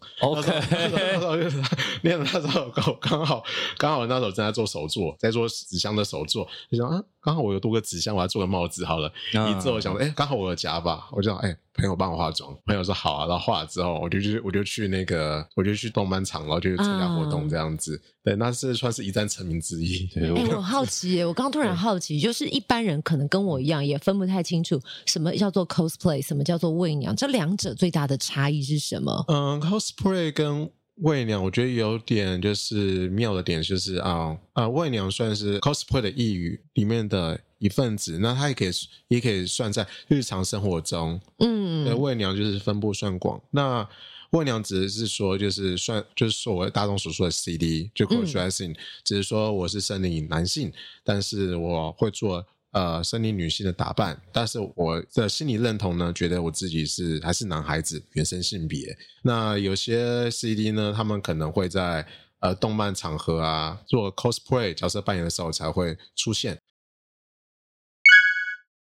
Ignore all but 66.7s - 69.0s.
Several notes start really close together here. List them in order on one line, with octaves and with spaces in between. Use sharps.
C#7 F#6 G#6